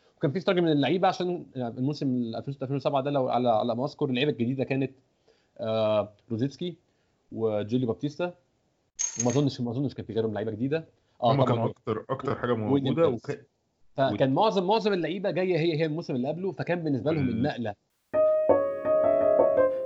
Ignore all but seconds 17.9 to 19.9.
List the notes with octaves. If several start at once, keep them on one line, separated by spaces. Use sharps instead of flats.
D#5
C#5
D#5
E5
D#5
C#5
C5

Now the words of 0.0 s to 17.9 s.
وكان في struggle من اللعيبة عشان الموسم 2006 2007 ده لو على على ما أذكر اللعيبة الجديدة كانت آه روزيتسكي وجوليو بابتيستا. وما أظنش ما أظنش كان في غيرهم لعيبة جديدة. آه هم كانوا أكتر أكتر حاجة موجودة. وك... فكان معظم معظم اللعيبة جاية هي هي الموسم اللي قبله فكان بالنسبة لهم ال- النقلة